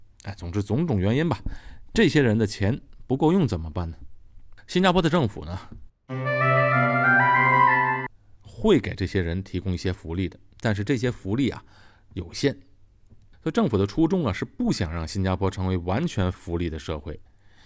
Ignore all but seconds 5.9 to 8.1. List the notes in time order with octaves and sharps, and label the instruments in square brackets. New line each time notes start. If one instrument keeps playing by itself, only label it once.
[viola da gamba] C3
[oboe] D5
[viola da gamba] C3 [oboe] E5
[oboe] D5
[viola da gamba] B2 [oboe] F5
[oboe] F5
[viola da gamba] B2 [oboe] G5
[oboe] B5
[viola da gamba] C3 [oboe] C6
[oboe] B5
A5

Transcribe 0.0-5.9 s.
哎，总之种种原因吧，这些人的钱不够用怎么办呢？新加坡的政府呢